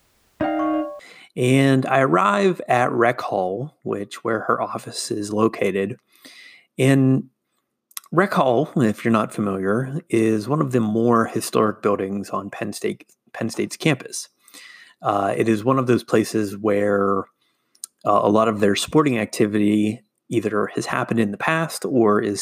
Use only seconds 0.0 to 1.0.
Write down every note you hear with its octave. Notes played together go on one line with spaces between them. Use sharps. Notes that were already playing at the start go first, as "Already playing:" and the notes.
D#4 D5 E5 F5 G5
D5 C#6
D5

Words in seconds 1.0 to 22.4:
And I arrive at Rec Hall, which where her office is located. And Rec Hall, if you're not familiar, is one of the more historic buildings on Penn State Penn State's campus. Uh, it is one of those places where uh, a lot of their sporting activity either has happened in the past or is